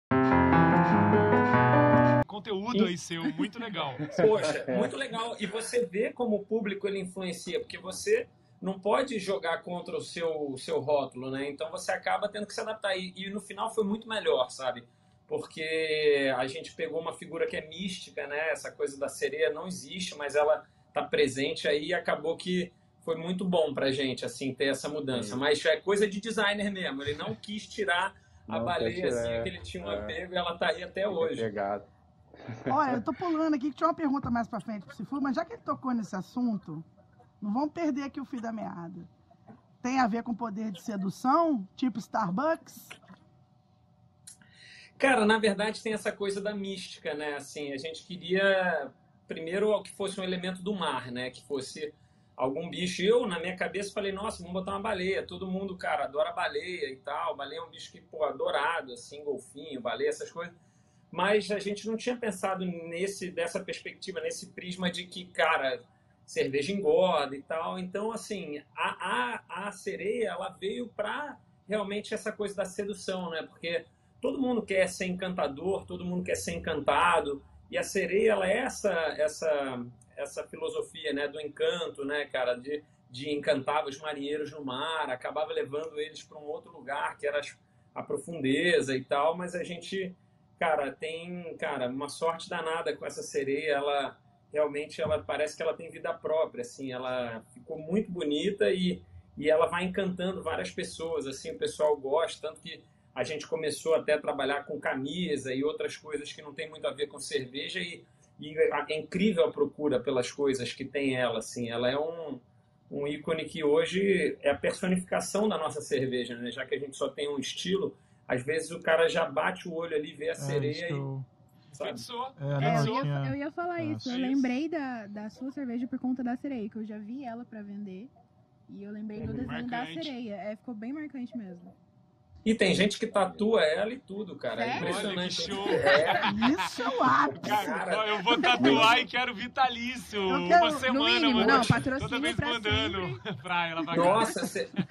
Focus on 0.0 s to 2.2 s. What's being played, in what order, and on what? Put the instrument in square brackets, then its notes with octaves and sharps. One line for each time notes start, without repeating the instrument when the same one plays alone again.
[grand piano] C3
F2
E3
F3
G#2
G#3
B3
B2
D4
B2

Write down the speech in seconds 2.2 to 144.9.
conteúdo aí seu. Muito legal. Poxa, muito legal. E você vê como o público ele influencia, porque você não pode jogar contra o seu, o seu rótulo, né? Então você acaba tendo que se adaptar. E, e no final foi muito melhor, sabe? Porque a gente pegou uma figura que é mística, né? Essa coisa da sereia não existe, mas ela tá presente aí e acabou que foi muito bom pra gente, assim, ter essa mudança. Sim. Mas é coisa de designer mesmo. Ele não quis tirar Não quer baleia assim, tirar, que ele tinha um é. apego e ela tá aí até hoje. Pegado. Olha, eu tô pulando aqui, que tinha uma pergunta mais pra frente pro Cifu, mas já que ele tocou nesse assunto, não vamos perder aqui o fio da meada. Tem a ver com poder de sedução, tipo Starbucks? Cara, na verdade tem essa coisa da mística, né? Assim, a gente queria primeiro que fosse um elemento do mar, né? Que fosse algum bicho. Eu, na minha cabeça, falei, nossa, vamos botar uma baleia. Todo mundo, cara, adora baleia e tal. Baleia é um bicho que, pô, adorado, assim, golfinho, baleia, essas coisas. Mas a gente não tinha pensado nesse, dessa perspectiva, nesse prisma de que, cara, cerveja engorda e tal. Então, assim, a, a, a sereia, ela veio pra realmente essa coisa da sedução, né? Porque todo mundo quer ser encantador, todo mundo quer ser encantado. E a sereia, ela é essa, essa, essa filosofia, né? Do encanto, né, cara? De, de encantar os marinheiros no mar, acabava levando eles para um outro lugar, que era a profundeza e tal. Mas a gente, cara, tem, cara, uma sorte danada com essa sereia. Ela realmente, ela parece que ela tem vida própria, assim. Ela ficou muito bonita e, e ela vai encantando várias pessoas, assim. O pessoal gosta, tanto que a gente começou até a trabalhar com camisa e outras coisas que não tem muito a ver com cerveja e, e é incrível a procura pelas coisas que tem ela, assim. Ela é um, um ícone que hoje é a personificação da nossa cerveja, né? Já que a gente só tem um estilo, às vezes o cara já bate o olho ali, vê a É, sereia que e, eu, sabe? É, não, É, eu, ia, tinha- eu ia falar É, isso. Eu isso. lembrei da, da sua cerveja por conta da sereia, que eu já vi ela pra vender. E eu lembrei do desenho da Marcante. sereia. É, ficou bem marcante mesmo. E tem gente que tatua ela e tudo, cara. É Sério? impressionante. Olha que show. É, Isso é o ápice. Cara, eu vou tatuar e quero vitalício. Eu quero- uma semana, mínimo, mano. não, patrocínio Toda vez pra mandando pra ela pra. Nossa, cê-